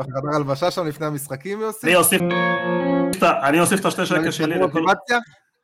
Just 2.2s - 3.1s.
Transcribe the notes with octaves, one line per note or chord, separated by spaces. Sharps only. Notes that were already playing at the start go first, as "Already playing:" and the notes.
Already playing: F3
A#3 C#5
F3
C#4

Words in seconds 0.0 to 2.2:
הלבשה שם לפני המשחקים, יוסי?